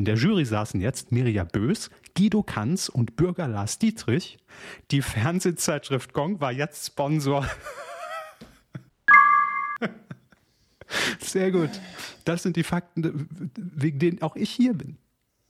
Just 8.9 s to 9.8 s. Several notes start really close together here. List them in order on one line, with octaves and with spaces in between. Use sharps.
G#6 D6 C7 C#6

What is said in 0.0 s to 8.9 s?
In der Jury saßen jetzt Mirja Bös, Guido Kanz und Bürger Lars Dietrich. Die Fernsehzeitschrift Gong war jetzt Sponsor.